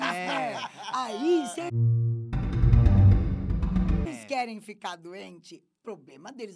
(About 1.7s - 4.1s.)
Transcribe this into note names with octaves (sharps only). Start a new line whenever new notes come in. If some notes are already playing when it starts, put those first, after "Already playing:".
Already playing: A#2
C#3
C#3
B2
A#2
A#2
G2
F#2
C#3
E3
F#3
E3
D3